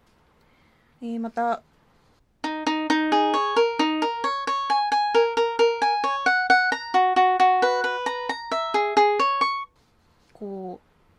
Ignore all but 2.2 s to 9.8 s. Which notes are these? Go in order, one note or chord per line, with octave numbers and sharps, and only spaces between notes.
D#4
D#4
D#4
G#4
C#5
A#4
D#4
A#4
C#5
C#5
G#5
G#5
A#4
A#4
A#4
G#5
C#5
F#5
F#5
A#5
F#4
F#4
F#4
B4
B4
A#5
A#5
E5
G#4
G#4
C#5
C#6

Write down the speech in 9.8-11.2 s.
こ